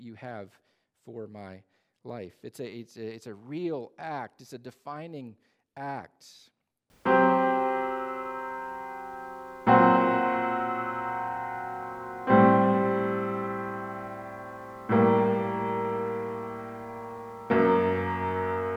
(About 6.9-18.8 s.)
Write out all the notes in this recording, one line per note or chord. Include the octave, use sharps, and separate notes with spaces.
F#3 C4 G4
A#2 F#3 C4 F#4
A2 G3 C4
A2 G3 A#3
F#2 F#3 A#3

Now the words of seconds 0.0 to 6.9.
you have for my life. It's a it's a, it's a real act. It's a defining act.